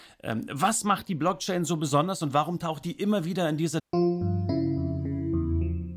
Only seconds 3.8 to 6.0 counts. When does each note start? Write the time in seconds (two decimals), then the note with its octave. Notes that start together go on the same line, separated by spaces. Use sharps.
3.93 F3 F4
4.21 G2
4.49 C#3 E4
4.77 F2
5.05 C#3
5.33 E2
5.61 F3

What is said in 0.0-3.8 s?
Ähm, was macht die Blockchain so besonders und warum taucht die immer wieder in dieser